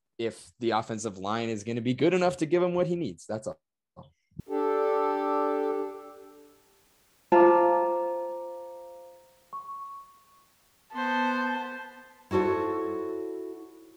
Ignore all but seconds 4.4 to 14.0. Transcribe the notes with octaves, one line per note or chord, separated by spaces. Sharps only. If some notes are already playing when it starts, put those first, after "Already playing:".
D4 G4 A4
F4 C5 A5 A#5 D6
C#6
B3 C5 A5
E4 F#4 A4 C5 C#5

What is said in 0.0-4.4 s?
if the offensive line is going to be good enough to give him what he needs. That's all.